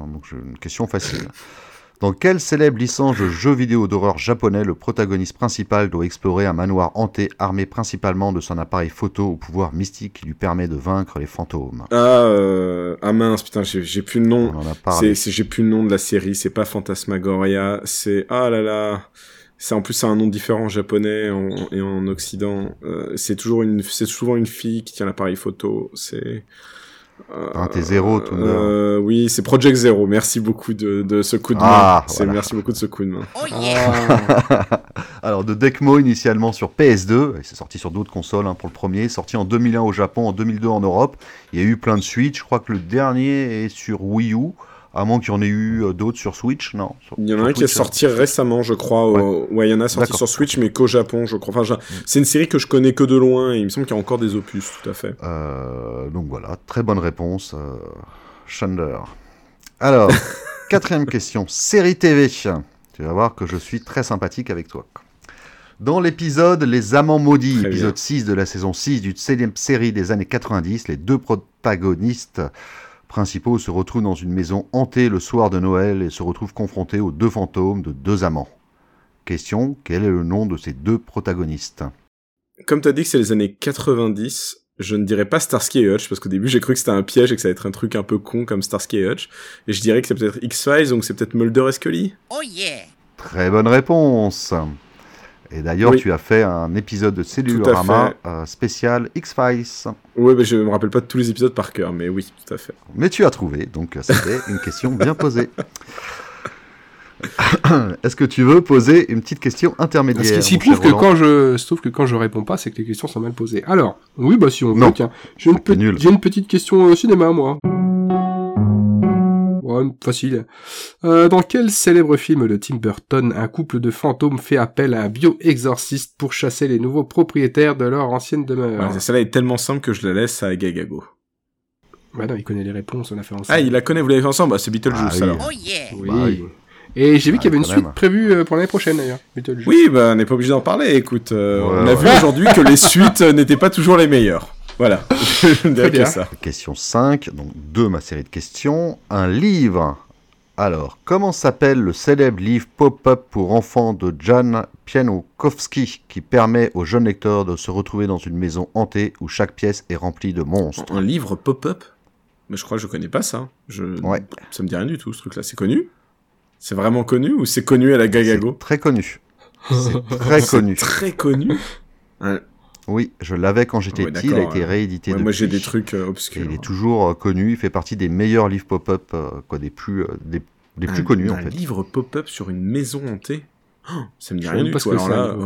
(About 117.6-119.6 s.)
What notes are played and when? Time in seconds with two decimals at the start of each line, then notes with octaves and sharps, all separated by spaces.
117.65 F#3
118.10 F#4
118.56 G#2
119.03 F#3